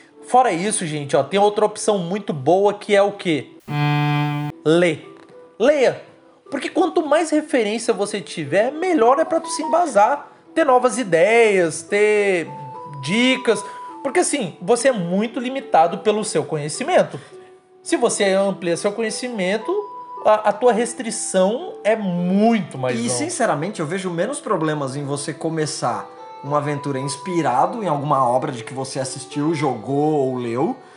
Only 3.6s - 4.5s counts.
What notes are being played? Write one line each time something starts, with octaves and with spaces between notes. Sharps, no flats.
D3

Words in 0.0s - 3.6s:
fora isso, gente, ó, tem outra opção muito boa que é o quê?